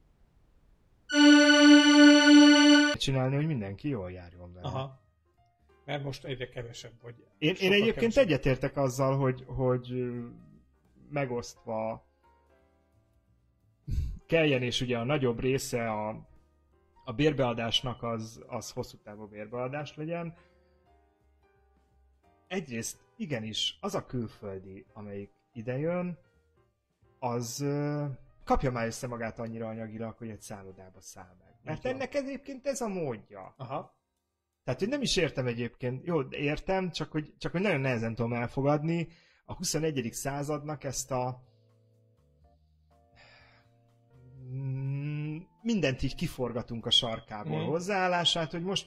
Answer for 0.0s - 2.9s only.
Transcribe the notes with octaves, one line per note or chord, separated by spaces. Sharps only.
D4 F#6